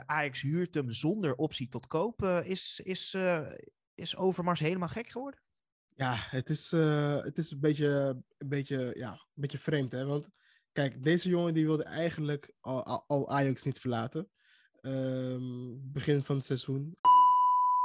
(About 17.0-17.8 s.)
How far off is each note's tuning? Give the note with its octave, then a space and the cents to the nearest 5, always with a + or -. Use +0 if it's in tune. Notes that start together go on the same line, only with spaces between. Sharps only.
B5 +15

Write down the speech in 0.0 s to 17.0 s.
Ajax huurt hem zonder optie tot koop. is, is, is Overmars helemaal gek geworden? Ja, het is, het is een, beetje, een, beetje, ja, een beetje vreemd. Hè? Want kijk, deze jongen die wilde eigenlijk al, al Ajax niet verlaten. Um, begin van het seizoen.